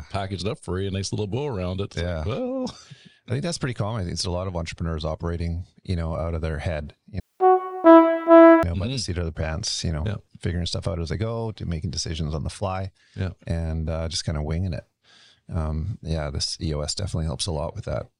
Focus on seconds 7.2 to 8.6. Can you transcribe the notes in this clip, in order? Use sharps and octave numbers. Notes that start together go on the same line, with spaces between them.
F#4
E4
E4